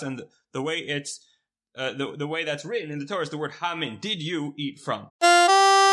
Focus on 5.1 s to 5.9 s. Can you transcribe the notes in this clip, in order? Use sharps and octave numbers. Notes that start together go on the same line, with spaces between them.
F4
G4